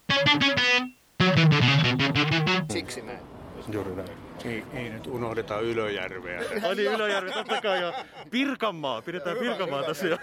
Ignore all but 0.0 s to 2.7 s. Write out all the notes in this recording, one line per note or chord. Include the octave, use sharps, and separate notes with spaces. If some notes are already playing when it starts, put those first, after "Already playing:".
C#4
D4
C#4
B3
F#3
E3
D3
B2
C#3
B2
C#3
D3
E3
F#3